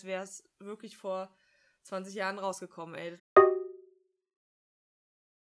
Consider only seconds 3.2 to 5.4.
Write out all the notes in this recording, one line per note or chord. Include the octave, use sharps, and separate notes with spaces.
F#4 G4 D#5 D#6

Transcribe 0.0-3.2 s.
wäre es wirklich vor 20 Jahren rausgekommen, ey.